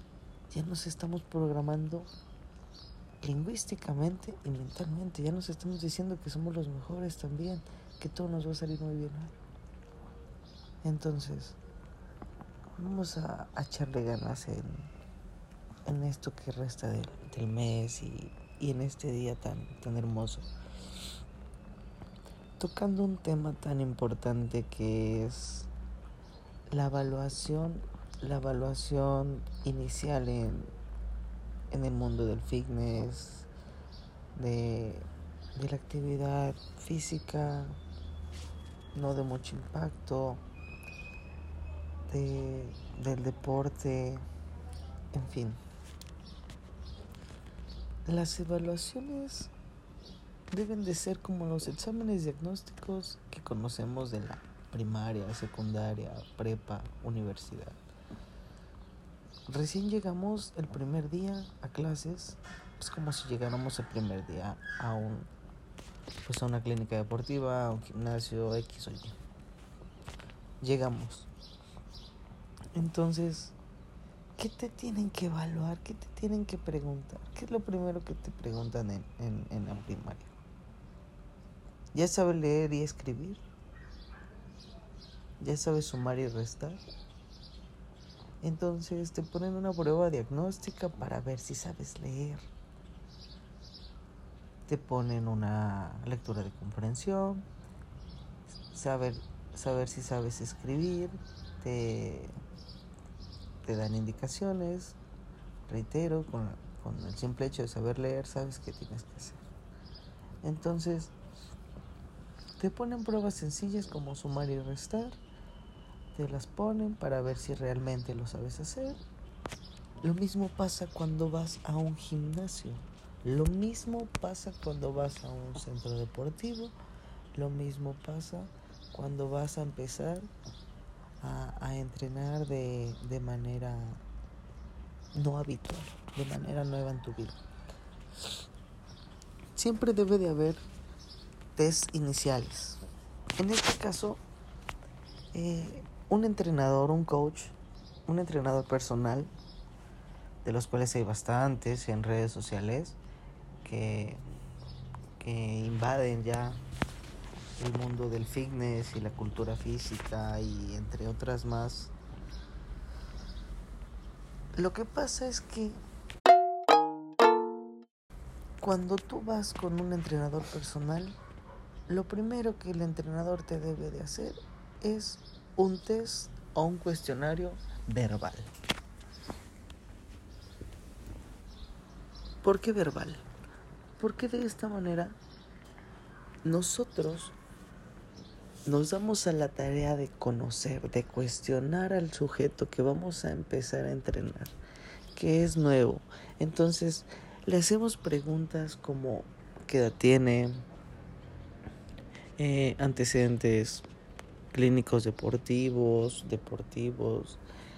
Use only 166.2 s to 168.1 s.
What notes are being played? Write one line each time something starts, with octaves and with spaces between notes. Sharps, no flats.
F#4 F5
D#3 G5 G#5
A#3 F4 A4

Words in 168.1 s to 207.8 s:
cuando tú vas con un entrenador personal, lo primero que el entrenador te debe de hacer es un test o un cuestionario verbal. ¿Por qué verbal? Porque de esta manera nosotros nos damos a la tarea de conocer, de cuestionar al sujeto que vamos a empezar a entrenar, que es nuevo. Entonces, le hacemos preguntas como qué edad tiene, eh, antecedentes clínicos deportivos, deportivos,